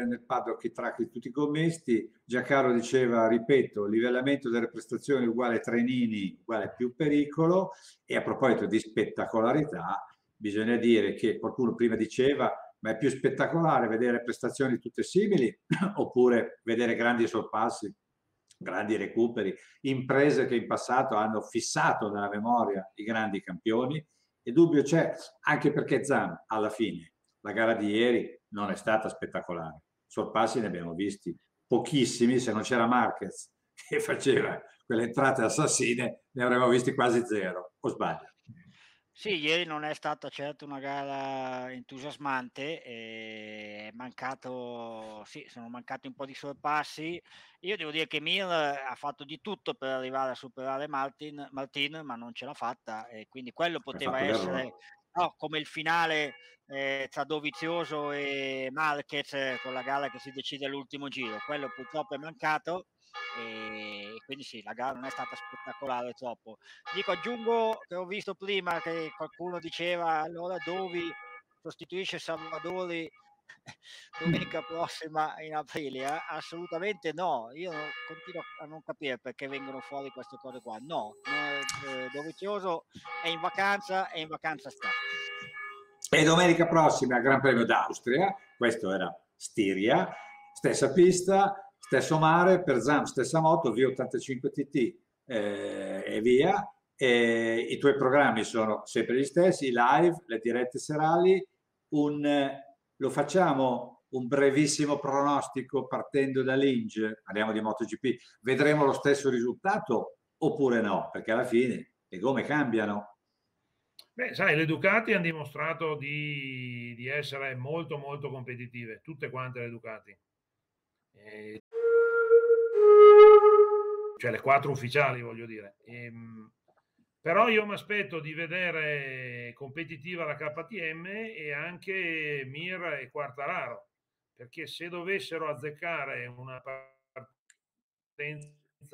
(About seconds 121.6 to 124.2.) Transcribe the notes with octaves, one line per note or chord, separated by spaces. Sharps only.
A#4
G#4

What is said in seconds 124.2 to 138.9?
cioè le quattro ufficiali voglio dire. E, ehm, però io mi aspetto di vedere competitiva la KTM e anche Mir e Quartararo perché se dovessero azzeccare una partenza